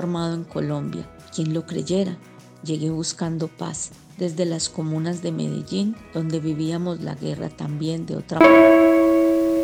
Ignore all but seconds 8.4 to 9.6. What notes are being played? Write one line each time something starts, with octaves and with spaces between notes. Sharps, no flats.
E4 C#5